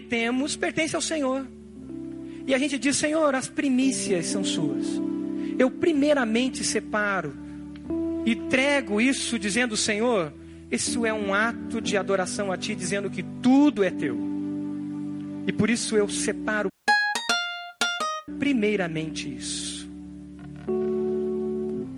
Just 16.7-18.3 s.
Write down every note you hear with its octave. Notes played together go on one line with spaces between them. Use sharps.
G#5
A#5
F5
F5
D#5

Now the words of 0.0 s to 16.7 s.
temos, pertence ao Senhor. E a gente diz: Senhor, as primícias são suas. Eu primeiramente separo e entrego isso, dizendo: Senhor, isso é um ato de adoração a Ti, dizendo que tudo é Teu. E por isso eu separo